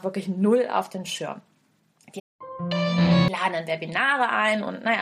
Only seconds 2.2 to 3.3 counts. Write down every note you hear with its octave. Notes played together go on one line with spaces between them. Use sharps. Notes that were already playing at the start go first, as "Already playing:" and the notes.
C5 C6
F3
D5 B5 D6 A6
A3 B3
F2 E3
C#3 C#5 B6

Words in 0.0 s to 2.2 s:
wirklich null auf den Schirm. Die